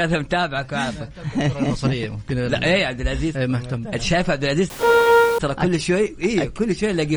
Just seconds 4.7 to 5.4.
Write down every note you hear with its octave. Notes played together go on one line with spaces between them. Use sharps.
A#4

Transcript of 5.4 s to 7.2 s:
ترى كل شوي اي كل شوي ألاقيه